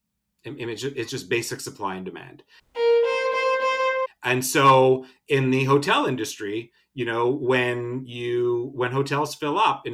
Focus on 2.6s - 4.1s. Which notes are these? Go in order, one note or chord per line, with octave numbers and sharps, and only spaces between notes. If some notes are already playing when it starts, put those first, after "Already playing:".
A#4
C5
C5
C5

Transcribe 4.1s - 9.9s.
And so in the hotel industry, you know, when you when hotels fill up in